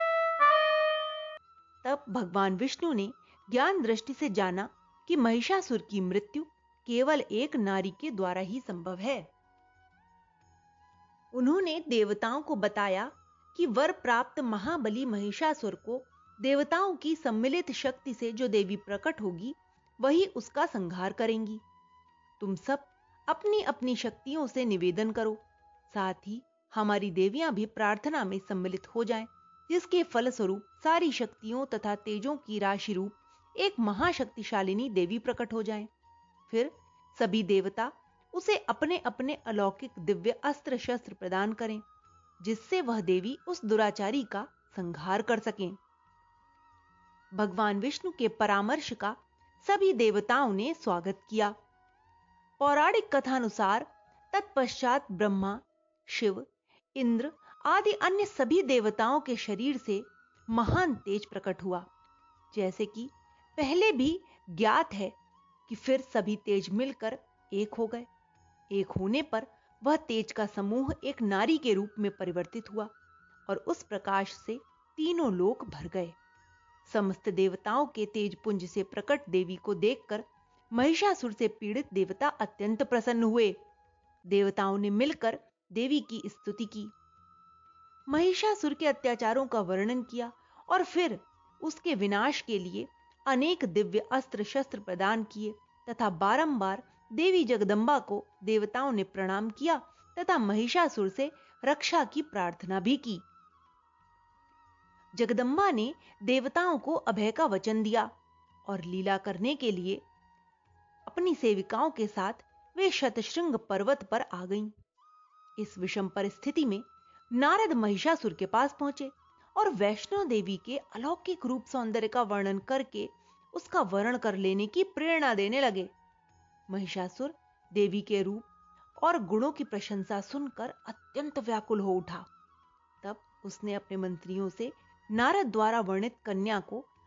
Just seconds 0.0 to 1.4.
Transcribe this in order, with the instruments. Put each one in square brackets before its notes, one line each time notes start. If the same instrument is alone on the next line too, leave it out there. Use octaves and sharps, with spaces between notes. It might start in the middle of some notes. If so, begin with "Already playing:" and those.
Already playing: [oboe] E5
D5
D#5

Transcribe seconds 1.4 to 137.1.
तब भगवान विष्णु ने ज्ञान दृष्टि से जाना कि महिषासुर की मृत्यु केवल एक नारी के द्वारा ही संभव है। उन्होंने देवताओं को बताया कि वर प्राप्त महाबली महिषासुर को देवताओं की सम्मिलित शक्ति से जो देवी प्रकट होगी वही उसका संहार करेंगी। तुम सब अपनी अपनी शक्तियों से निवेदन करो साथ ही हमारी देवियाँ भी प्रार्थना में सम्मिलित हो जाएँ, जिसके फलस्वरूप सारी शक्तियों तथा तेजों की राशि रूप एक महाशक्तिशालिनी देवी प्रकट हो जाएँ। फिर सभी देवता उसे अपने अपने अलौकिक दिव्य अस्त्र शस्त्र प्रदान करें, जिससे वह देवी उस दुराचारी का संहार कर सकें भगवान विष्णु के परामर्श का सभी देवताओं ने स्वागत किया पौराणिक कथानुसार तत्पश्चात ब्रह्मा, शिव, इंद्र आदि अन्य सभी देवताओं के शरीर से महान तेज प्रकट हुआ, जैसे कि पहले भी ज्ञात है कि फिर सभी तेज मिलकर एक हो गए। एक होने पर वह तेज का समूह एक नारी के रूप में परिवर्तित हुआ और उस प्रकाश से तीनों लोक भर गए। समस्त देवताओं के तेज पुंज से प्रकट देवी को देखकर महिषासुर से पीड़ित देवता अत्यंत प्रसन्न हुए। देवताओं ने मिलकर देवी की स्तुति की। महिषासुर के अत्याचारों का वर्णन किया और फिर उसके विनाश के लिए अनेक दिव्य अस्त्र शस्त्र प्रदान किए तथा बारंबार देवी जगदंबा को देवताओं ने प्रणाम किया तथा महिषासुर से रक्षा की प्रार्थना भी की जगदंबा ने देवताओं को अभय का वचन दिया और लीला करने के लिए अपनी सेविकाओं के साथ वे शतशृंग पर्वत पर आ गईं। इस विषम परिस्थिति में नारद महिषासुर के पास पहुँचे और वैष्णो देवी के अलौकिक रूप सौंदर्य का वर्णन करके उसका वर्ण कर लेने की प्रेरणा देने लगे। महिषासुर देवी के रूप और गुणों की प्रशंसा सुनकर अत्यंत व्याकुल हो उठा। तब उसने अपने मंत्रियों से नारद द्वारा वर्णित कन्या को